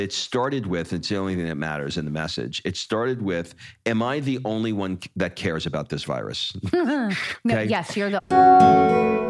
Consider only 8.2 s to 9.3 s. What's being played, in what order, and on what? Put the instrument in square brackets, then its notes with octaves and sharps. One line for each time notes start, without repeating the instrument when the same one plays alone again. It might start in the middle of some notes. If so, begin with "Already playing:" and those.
[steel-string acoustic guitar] C#4 [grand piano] F#4
[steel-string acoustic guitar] A3
B4